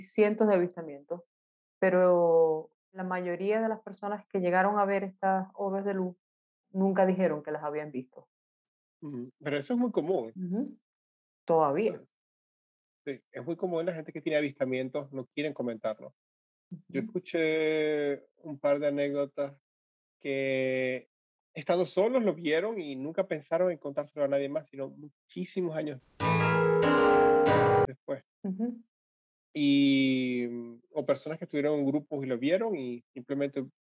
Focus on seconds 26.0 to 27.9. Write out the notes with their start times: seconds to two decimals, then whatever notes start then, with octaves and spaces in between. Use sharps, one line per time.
26.20 A2 E3 A3
26.39 G#4 A#4 E5
26.82 G#3 C4 D4 A#4 C#5
26.97 A#3
27.46 G#2 B2 D#3 G3 F#4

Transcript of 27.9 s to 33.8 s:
después. Uh -huh. Y, o personas que estuvieron en grupos y lo vieron y simplemente